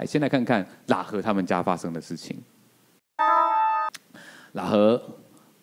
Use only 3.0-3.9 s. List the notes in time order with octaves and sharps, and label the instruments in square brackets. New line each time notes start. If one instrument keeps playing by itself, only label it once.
[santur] D#4 [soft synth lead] A5
[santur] E4
D#4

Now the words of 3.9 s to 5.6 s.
喇合